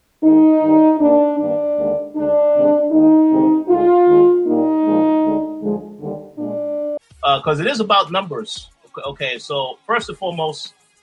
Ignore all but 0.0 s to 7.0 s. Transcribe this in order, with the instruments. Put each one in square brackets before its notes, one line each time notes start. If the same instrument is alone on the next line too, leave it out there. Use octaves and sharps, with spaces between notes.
[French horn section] D#2 D#3 G#3 D#4
G2 D#3 G3
D#2 D#3 A#3 D4
G2 D#3 A#3 D4
D#2 D3 G#3
D2 D3 G#3 D4
D2 C3 D#3 G#3
D#2 D#3 G#3 D#4
D2 C3 D#3 G#3
D2 D3 G#3 F4
D#2 D#3 G#3
A#2 G3 A#3 D#4
A#2 F3 G#3
D2 D3 G#3
D2 D3 F3 G#3
D#2 D3 G3
A#2 G#3 D4